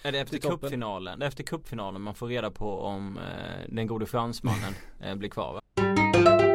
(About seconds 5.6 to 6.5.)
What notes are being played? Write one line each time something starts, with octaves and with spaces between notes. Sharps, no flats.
G3
D#4
F3
E5
G4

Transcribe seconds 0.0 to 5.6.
Är det efter cupfinalen? Det är efter cupfinalen man får reda på om eh, den gode fransmannen eh, blir kvar va?